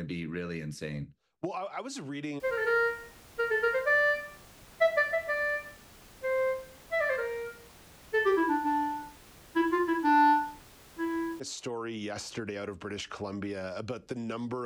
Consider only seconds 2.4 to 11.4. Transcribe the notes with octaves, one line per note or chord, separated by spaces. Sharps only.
C5
A#4
A4
A#4
A#4
A4
A#4
C5
D5
E5
D5
E5
D5
C5
E5
D5
C5
A#4
A4
G4
E4
D4
D4
E4
F4
E4
D4
E4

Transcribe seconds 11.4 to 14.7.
a story yesterday out of British Columbia about the number